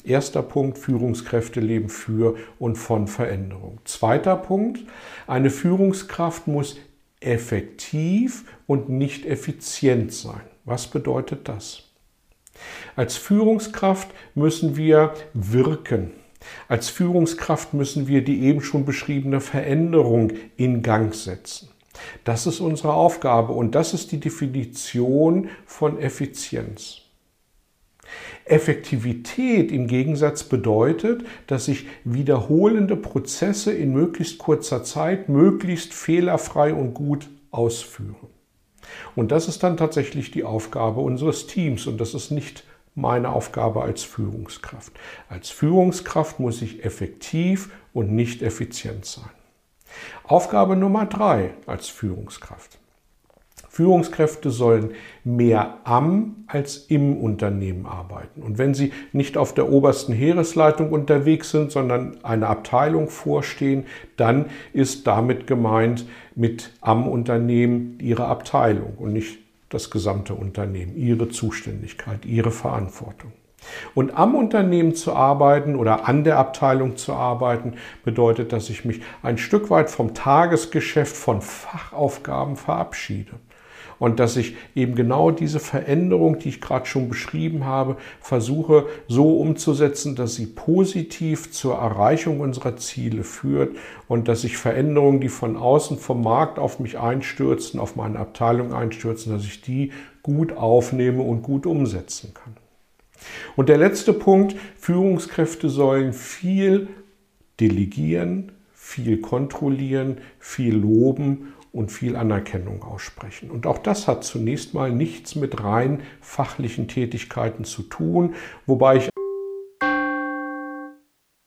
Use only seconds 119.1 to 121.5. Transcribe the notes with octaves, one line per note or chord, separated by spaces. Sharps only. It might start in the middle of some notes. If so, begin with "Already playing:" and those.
G4
D4 C5 G5 C#6 G6 C7